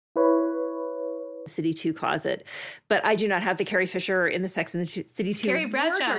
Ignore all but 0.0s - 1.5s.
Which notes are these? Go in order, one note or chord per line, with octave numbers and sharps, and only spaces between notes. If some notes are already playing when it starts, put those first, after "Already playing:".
E4 B4 C#5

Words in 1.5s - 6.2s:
City 2 closet, but I do not have the Carrie Fisher in the Sex in the City 2 Carrie Bradshaw.